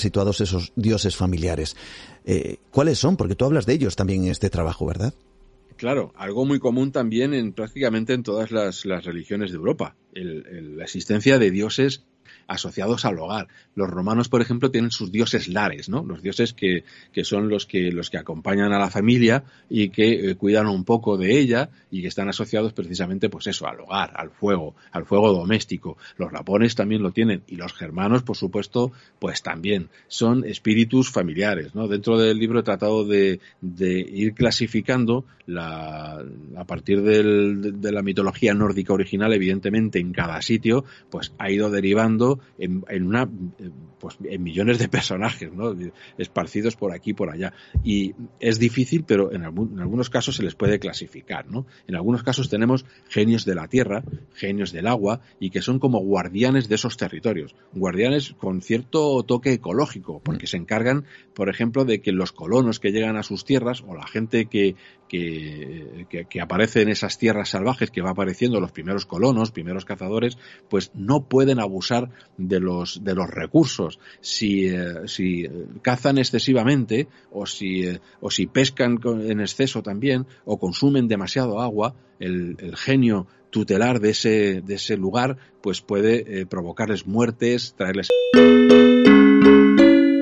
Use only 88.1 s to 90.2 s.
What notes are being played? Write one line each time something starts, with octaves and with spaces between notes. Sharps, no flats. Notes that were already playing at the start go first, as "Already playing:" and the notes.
Already playing: B4
B3 G#4 B4
B3 G#4 B4
G#3 C#4 G#4
G#3 C#4 G#4
C#4 E4 C#5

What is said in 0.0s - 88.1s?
situados esos dioses familiares. Eh, ¿Cuáles son? Porque tú hablas de ellos también en este trabajo, ¿verdad? Claro, algo muy común también en prácticamente en todas las, religiones de Europa, la existencia de dioses asociados al hogar. Los romanos, por ejemplo, tienen sus dioses lares, ¿no? Los dioses que, que son los que, los que acompañan a la familia y que eh, cuidan un poco de ella y que están asociados precisamente, pues eso, al hogar, al fuego, al fuego doméstico. Los lapones también lo tienen y los germanos, por supuesto, pues también. Son espíritus familiares, ¿no? Dentro del libro he tratado de, de ir clasificando la, a partir del, de la mitología nórdica original, evidentemente en cada sitio, pues ha ido derivando en, una, pues, en millones de personajes, ¿no? Esparcidos por aquí y por allá. Y es difícil, pero en, algunos casos se les puede clasificar, ¿no? En algunos casos tenemos genios de la tierra, genios del agua, y que son como guardianes de esos territorios. Guardianes con cierto toque ecológico, porque se encargan, por ejemplo, de que los colonos que llegan a sus tierras, o la gente que, que, aparece en esas tierras salvajes, que va apareciendo los primeros colonos, primeros cazadores, pues no pueden abusar de los, de los recursos. Si, eh, si cazan excesivamente o si, eh, o si pescan en exceso también o consumen demasiado agua, el, el genio tutelar de ese, de ese lugar, pues puede eh, provocarles muertes, traerles